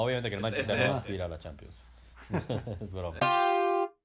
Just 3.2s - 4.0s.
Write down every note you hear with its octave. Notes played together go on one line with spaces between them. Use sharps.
F4 G4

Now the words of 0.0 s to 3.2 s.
Obviamente que el Este- Manchester este- no aspira a la Champions. es broma.